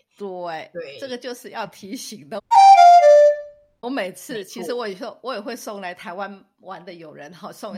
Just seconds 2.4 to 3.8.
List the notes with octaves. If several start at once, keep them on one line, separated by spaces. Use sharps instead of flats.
A#5
G5
F5
D5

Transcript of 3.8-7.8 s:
我每次其实我也说，我也会送来台湾玩的友人哈，送。